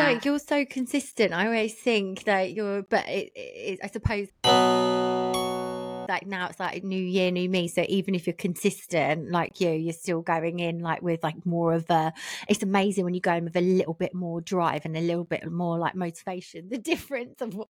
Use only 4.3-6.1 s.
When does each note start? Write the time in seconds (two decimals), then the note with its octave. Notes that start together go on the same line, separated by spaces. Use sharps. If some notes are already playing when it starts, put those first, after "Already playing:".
4.44 B2 F#3 B3 B5
5.34 C#6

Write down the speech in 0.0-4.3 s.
like you're so consistent. I always think that you're, but it, it, I suppose